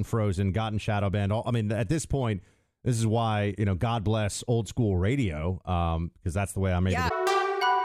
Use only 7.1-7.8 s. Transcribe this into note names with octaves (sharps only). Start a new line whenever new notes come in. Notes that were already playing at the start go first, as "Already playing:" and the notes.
Already playing: F#4 A4 E5 B5 E6
G4
F#5 B5 F#6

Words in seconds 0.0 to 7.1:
frozen, gotten shadow banned. All, I mean, at this point, this is why you know, God bless old school radio, um, because that's the way I'm able Yeah,